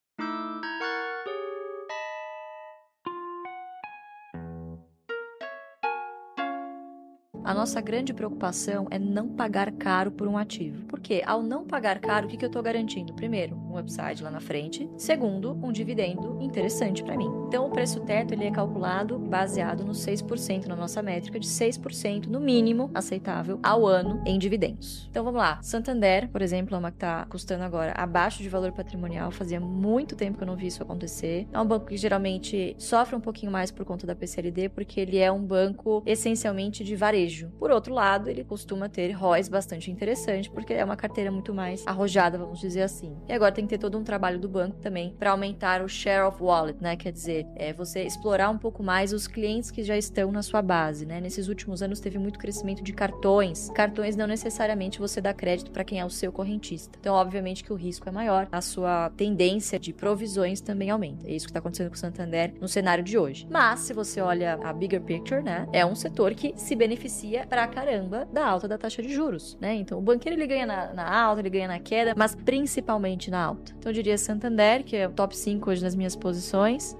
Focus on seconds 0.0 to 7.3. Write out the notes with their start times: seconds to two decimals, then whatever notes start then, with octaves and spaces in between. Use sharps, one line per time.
0.18 A3 D#4 E4 D6 E6 G6
0.63 E4 A#5 G6 G#6
0.80 A#4 F#5 C#6 F6 F#6 A6
1.26 G4 G#4 C#5
1.89 D#5 A5 B5 B6
3.06 F4
3.45 F#5
3.84 G#5
4.34 E2
5.09 A#4
5.41 C#5 E5
5.83 F#4 A#4 G#5 A5
6.37 C#4 F4 C#5 F5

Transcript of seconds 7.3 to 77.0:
A nossa grande preocupação é não pagar caro por um ativo. Porque ao não pagar caro, o que, que eu tô garantindo? Primeiro, um upside lá na frente. Segundo, um dividendo interessante para mim. Então, o preço teto ele é calculado baseado no 6% na nossa métrica de 6% no mínimo aceitável ao ano em dividendos. Então, vamos lá. Santander, por exemplo, é uma que está custando agora abaixo de valor patrimonial. Fazia muito tempo que eu não vi isso acontecer. É um banco que geralmente sofre um pouquinho mais por conta da PCLD, porque ele é um banco essencialmente de varejo. Por outro lado, ele costuma ter ROIs bastante interessante, porque é uma carteira muito mais arrojada, vamos dizer assim. E agora tem que ter todo um trabalho do banco também para aumentar o share of wallet, né? Quer dizer, é você explorar um pouco mais os clientes que já estão na sua base, né? Nesses últimos anos teve muito crescimento de cartões. Cartões não necessariamente você dá crédito para quem é o seu correntista. Então, obviamente que o risco é maior, a sua tendência de provisões também aumenta. É isso que está acontecendo com o Santander no cenário de hoje. Mas se você olha a bigger picture, né? É um setor que se beneficia pra caramba da alta da taxa de juros, né? Então, o banqueiro ele ganha na, na alta, ele ganha na queda, mas principalmente na alta. Então, eu diria Santander, que é o top 5 hoje nas minhas posições.